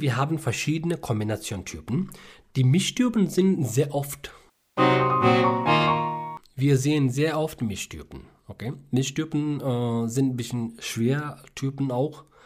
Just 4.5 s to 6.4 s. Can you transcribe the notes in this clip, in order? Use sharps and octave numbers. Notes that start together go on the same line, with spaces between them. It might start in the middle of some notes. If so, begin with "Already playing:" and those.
C3 F#3 C4 D#4 C6 D#6
C6 D#6
C6 D#6
A#2 F#3 C4 F#4 C6 D#6
A#5 C#6
D#3 A#3 F4 G#5 C6
C6
A#5 C#6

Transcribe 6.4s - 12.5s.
wir sehen sehr oft Mischtypen. Okay? Mischtypen äh, sind ein bisschen schwer Typen auch,